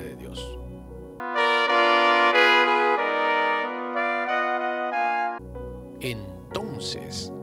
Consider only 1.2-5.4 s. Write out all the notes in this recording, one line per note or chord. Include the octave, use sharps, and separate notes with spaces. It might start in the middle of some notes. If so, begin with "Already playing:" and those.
Already playing: B3 F4
A#4 D5
B3 D4 F4 A#4 D5
B3 F4 G#4 B4
G#4 B4
G#3 B3 D#4 A#4 D5
B3 F4
D5 F5
B3 F4 D#5 F#5
D#5 F#5
A#3 D4 F4 F5 G#5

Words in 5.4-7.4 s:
Entonces